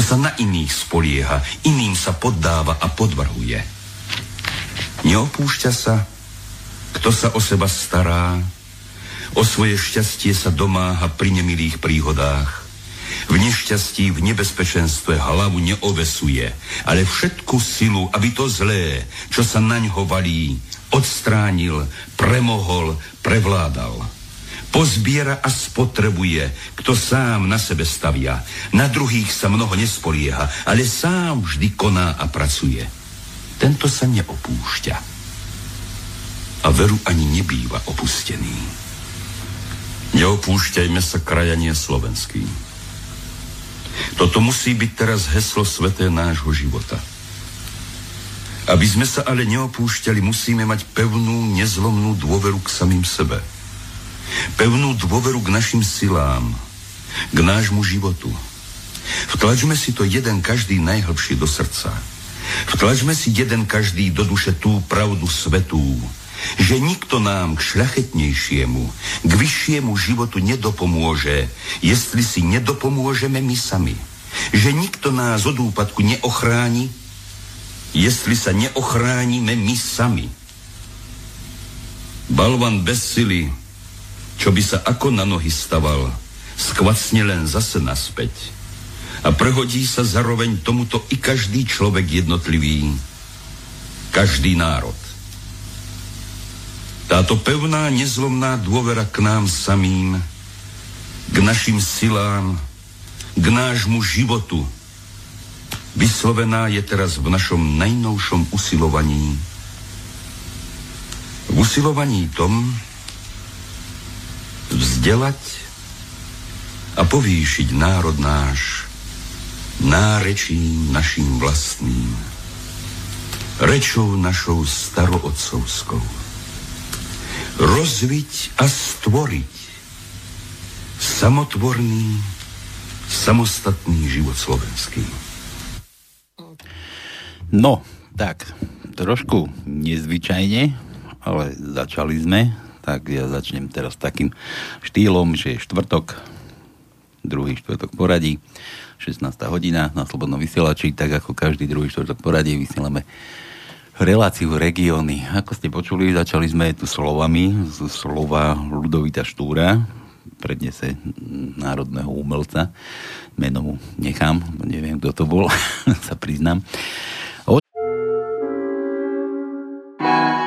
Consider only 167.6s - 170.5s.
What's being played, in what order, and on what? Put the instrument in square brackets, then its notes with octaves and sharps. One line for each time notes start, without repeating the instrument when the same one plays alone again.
[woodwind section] E2 B2 F5 [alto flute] A4
[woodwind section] C4 E4 G4 [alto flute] C#4
[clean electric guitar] D#3 B4 [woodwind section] B3 [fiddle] F#4 G#5 [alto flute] B5